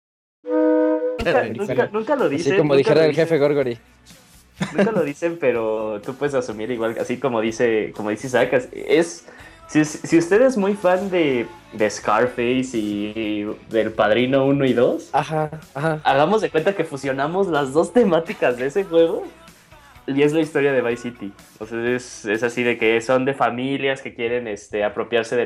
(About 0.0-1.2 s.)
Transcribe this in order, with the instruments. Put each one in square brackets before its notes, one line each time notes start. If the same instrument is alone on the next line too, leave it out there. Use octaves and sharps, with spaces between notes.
[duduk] D#4 [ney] B4